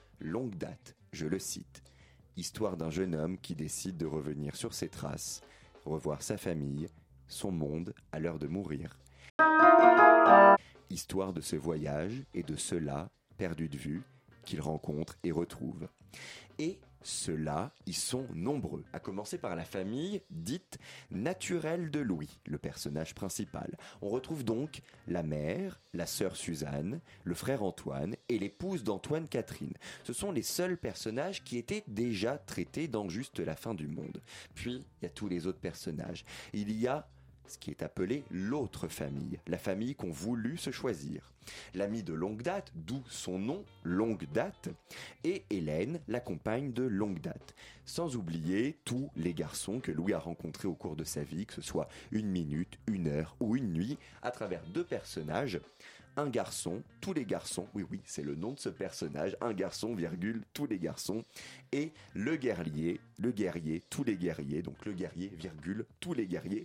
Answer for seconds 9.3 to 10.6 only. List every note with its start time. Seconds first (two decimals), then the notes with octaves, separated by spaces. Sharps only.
9.39 D#4
9.59 E4 F4
9.79 A#3 F4 A#4
9.97 E4 G#4
10.26 G3 A#3 A5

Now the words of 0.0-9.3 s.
Longue Date. Je le cite. Histoire d'un jeune homme qui décide de revenir sur ses traces, revoir sa famille, son monde à l'heure de mourir.